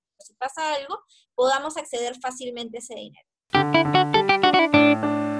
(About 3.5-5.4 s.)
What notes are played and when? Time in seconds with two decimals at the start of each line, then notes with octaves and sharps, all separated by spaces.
3.55 D3 G4
3.74 E4
3.85 D3
3.95 F#4
4.14 G3 A4
4.29 G4
4.43 D4 F#4
4.54 F#4
4.59 E4
4.73 A2 D4
5.03 D4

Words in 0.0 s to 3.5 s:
si pasa algo, podamos acceder fácilmente a ese dinero.